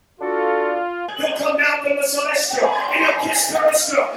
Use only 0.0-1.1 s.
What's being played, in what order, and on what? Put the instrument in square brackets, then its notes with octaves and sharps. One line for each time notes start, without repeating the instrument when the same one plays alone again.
[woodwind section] D4 F#4 A4 [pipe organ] F4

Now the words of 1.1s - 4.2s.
He'll come down from the celestial and he'll kiss minister